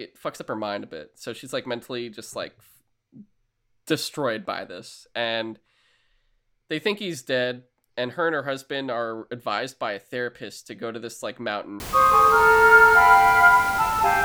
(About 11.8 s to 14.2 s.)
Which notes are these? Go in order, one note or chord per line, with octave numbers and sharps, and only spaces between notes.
C5 C#6 D#6
A4 G#5
A4 A#5 F6
F5 G5 B5 F6
A5 E6
G4 F5 G#5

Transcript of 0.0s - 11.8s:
it fucks up her mind a bit. So she's like mentally just like f- destroyed by this, and they think he's dead. And her and her husband are advised by a therapist to go to this like mountain